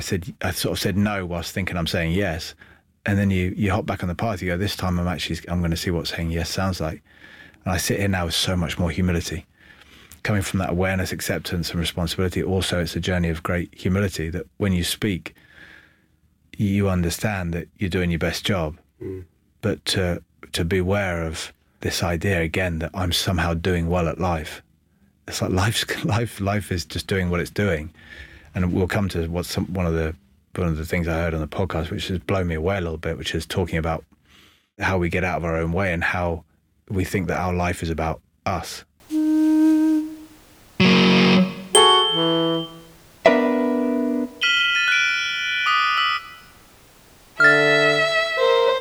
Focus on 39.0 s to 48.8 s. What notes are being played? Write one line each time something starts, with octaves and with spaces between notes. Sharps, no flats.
D#4
F#3 A#3
F#4 G#4 A4 G7
E3
B3 D4 A#4 B4 D5 E5
F6 B6 D#7 E7 F#7 G7
F6 D#7
A6 D#7
F#6 D7
D6 D#6 B6 D7
D#6 E6 B6
D3 E5 F6 A6
A#4 C5